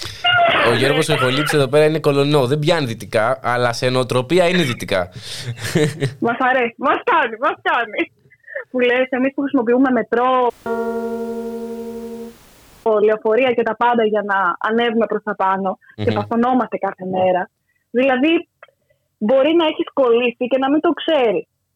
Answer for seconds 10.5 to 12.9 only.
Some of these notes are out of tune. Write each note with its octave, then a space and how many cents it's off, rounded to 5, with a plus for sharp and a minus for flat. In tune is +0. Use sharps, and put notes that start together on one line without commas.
A#3 -45 G4 -5 A#4 +0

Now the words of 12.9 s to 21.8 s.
λεωφορεία και τα πάντα για να ανέβουμε προς τα πάνω και Μμμ. παθωνόμαστε κάθε μέρα. Δηλαδή μπορεί να έχεις κολλήσει και να μην το ξέρεις.